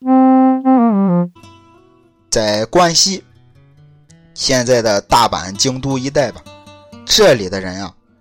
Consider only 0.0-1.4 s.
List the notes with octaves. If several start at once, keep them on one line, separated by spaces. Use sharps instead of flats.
C4
C4
A#3
G3
F3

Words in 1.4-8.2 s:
在关西，现在的大阪、京都一带吧，这里的人啊，